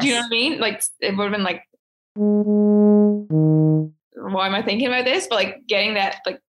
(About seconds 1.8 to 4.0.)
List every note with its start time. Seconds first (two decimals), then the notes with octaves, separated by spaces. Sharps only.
2.18 G#3
2.45 G#3
3.30 D#3